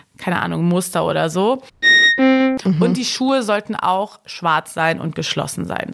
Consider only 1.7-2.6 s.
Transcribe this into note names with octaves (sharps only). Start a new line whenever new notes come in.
A#6
C4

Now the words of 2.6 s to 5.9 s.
Mhm. Und die Schuhe sollten auch schwarz sein und geschlossen sein.